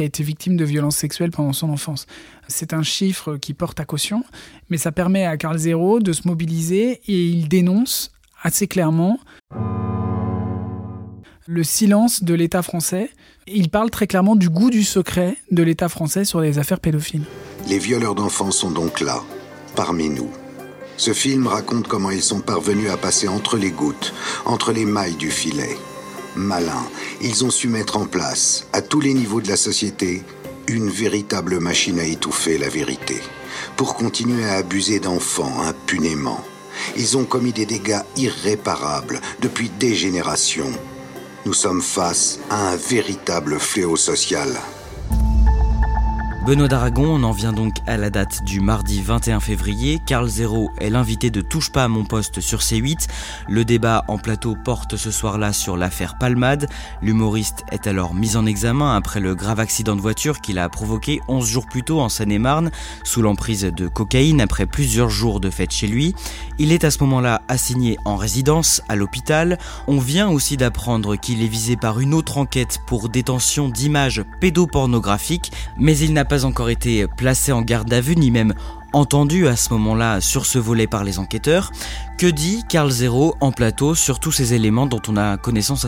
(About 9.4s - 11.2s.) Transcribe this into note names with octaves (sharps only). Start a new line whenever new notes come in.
F#2 A2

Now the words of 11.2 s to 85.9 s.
le silence de l'État français. Il parle très clairement du goût du secret de l'État français sur les affaires pédophiles. Les violeurs d'enfants sont donc là, parmi nous. Ce film raconte comment ils sont parvenus à passer entre les gouttes, entre les mailles du filet malins, ils ont su mettre en place, à tous les niveaux de la société, une véritable machine à étouffer la vérité, pour continuer à abuser d'enfants impunément. Ils ont commis des dégâts irréparables depuis des générations. Nous sommes face à un véritable fléau social. Benoît d'Aragon, on en vient donc à la date du mardi 21 février. Carl Zero est l'invité de Touche pas à mon poste sur C8. Le débat en plateau porte ce soir-là sur l'affaire Palmade. L'humoriste est alors mis en examen après le grave accident de voiture qu'il a provoqué 11 jours plus tôt en Seine-et-Marne, sous l'emprise de cocaïne après plusieurs jours de fête chez lui. Il est à ce moment-là assigné en résidence à l'hôpital. On vient aussi d'apprendre qu'il est visé par une autre enquête pour détention d'images pédopornographiques, mais il n'a pas encore été placé en garde à vue ni même entendu à ce moment-là sur ce volet par les enquêteurs. Que dit Carl Zero en plateau sur tous ces éléments dont on a connaissance à